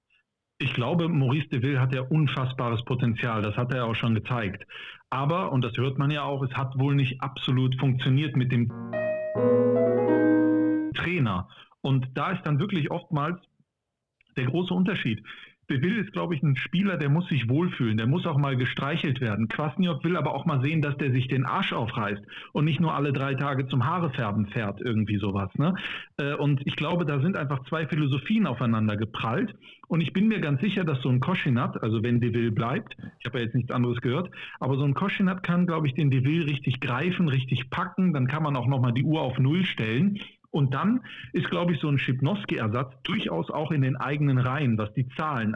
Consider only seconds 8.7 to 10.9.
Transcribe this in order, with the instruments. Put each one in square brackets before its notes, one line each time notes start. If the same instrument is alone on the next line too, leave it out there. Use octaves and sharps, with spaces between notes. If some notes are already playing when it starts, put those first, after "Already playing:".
Already playing: [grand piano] A#2 F#3 A#3
D#5
A#2 G#3 B3
E5
F#4
G#4
D#4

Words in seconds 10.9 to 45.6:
Trainer. Und da ist dann wirklich oftmals der große Unterschied. Will ist, glaube ich, ein Spieler, der muss sich wohlfühlen, der muss auch mal gestreichelt werden. Kwasniok will aber auch mal sehen, dass der sich den Arsch aufreißt und nicht nur alle drei Tage zum Haarefärben fährt, irgendwie sowas. Ne? Äh, und ich glaube, da sind einfach zwei Philosophien aufeinander geprallt. Und ich bin mir ganz sicher, dass so ein Koschinat, also wenn Deville bleibt, ich habe ja jetzt nichts anderes gehört, aber so ein Koschinat kann, glaube ich, den Deville richtig greifen, richtig packen. Dann kann man auch nochmal die Uhr auf Null stellen. Und dann ist, glaube ich, so ein Schipnowski-Ersatz durchaus auch in den eigenen Reihen, was die Zahlen